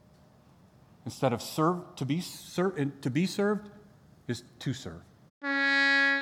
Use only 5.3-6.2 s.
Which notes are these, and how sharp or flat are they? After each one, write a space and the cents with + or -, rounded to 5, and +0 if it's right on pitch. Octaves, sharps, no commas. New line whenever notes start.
C#4 +0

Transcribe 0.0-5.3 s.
Instead of serve, to be, ser- to be served is to serve.